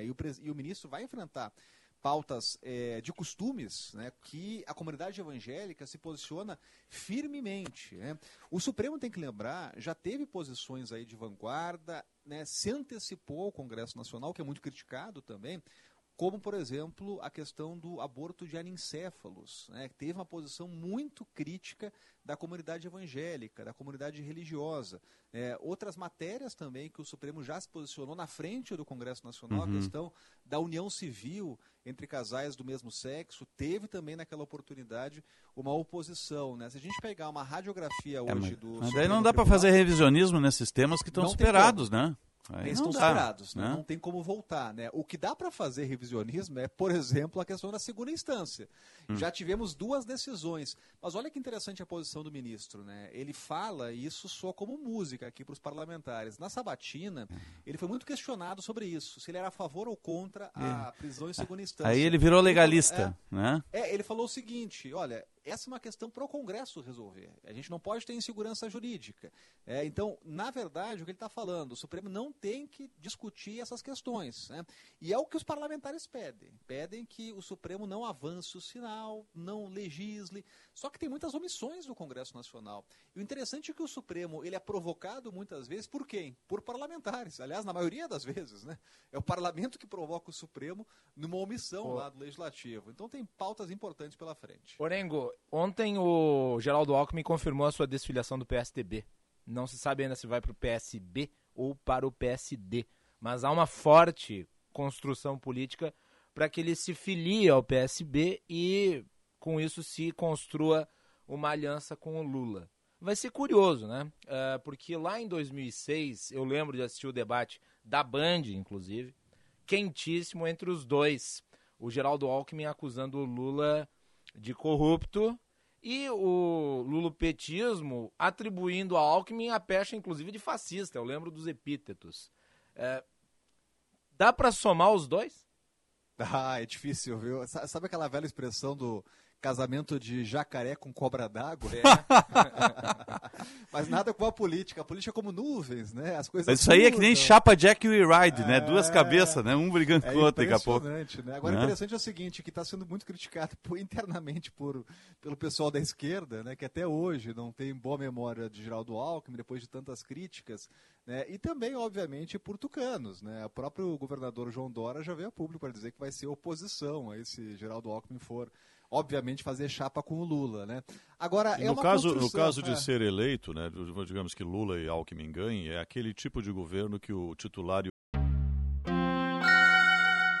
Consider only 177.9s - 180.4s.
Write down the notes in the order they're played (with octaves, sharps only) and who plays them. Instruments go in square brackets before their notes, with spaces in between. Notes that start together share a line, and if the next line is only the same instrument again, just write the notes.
[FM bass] C#2
[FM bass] F3 [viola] C4
[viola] F#5 [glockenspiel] F6 F#6 A#6